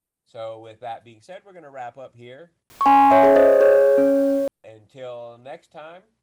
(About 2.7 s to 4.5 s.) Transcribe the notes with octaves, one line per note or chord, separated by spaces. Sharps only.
C#6
C#4 G#5 C6
C#5 E5
G#4 C#5
C5 D#5
G#4 C#5
C#4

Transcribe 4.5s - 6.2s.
Until next time,